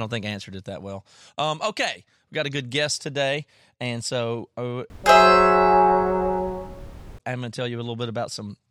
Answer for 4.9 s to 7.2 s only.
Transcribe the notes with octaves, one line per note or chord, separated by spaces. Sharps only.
F#3 G#4 C5 E5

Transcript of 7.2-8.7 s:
I'm going to tell you a little bit about some.